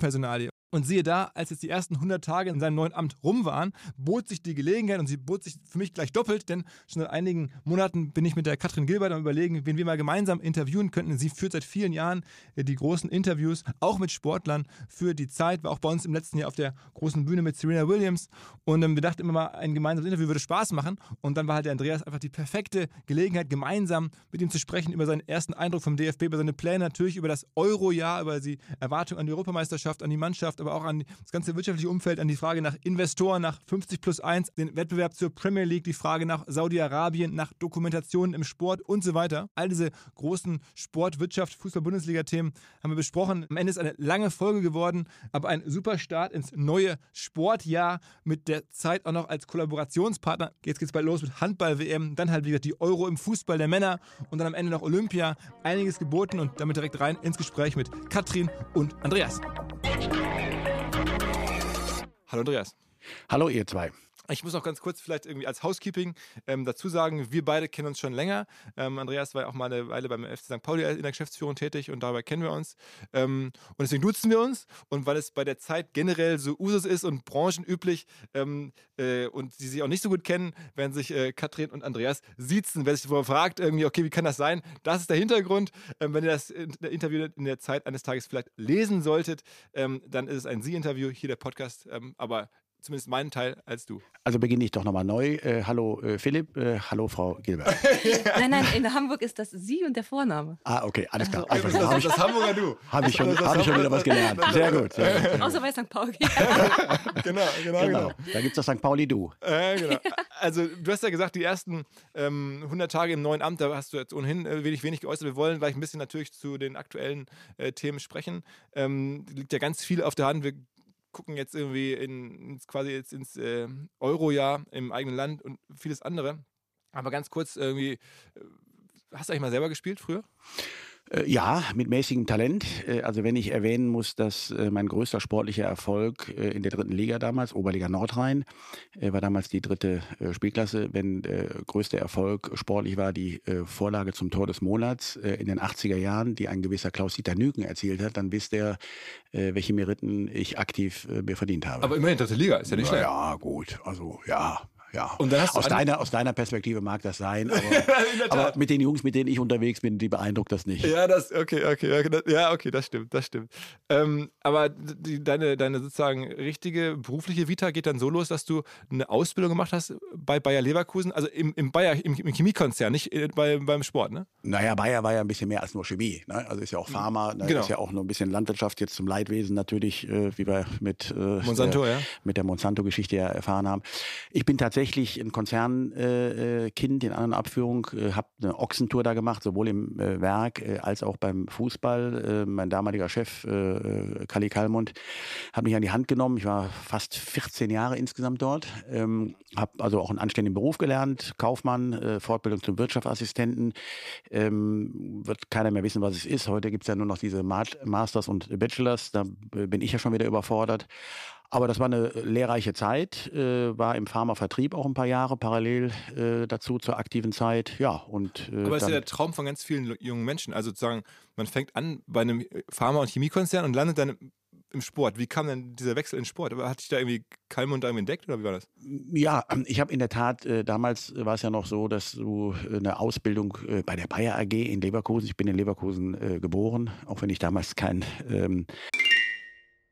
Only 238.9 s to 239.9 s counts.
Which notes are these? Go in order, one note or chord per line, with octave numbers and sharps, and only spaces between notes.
D7
C7
F7
A#6
B6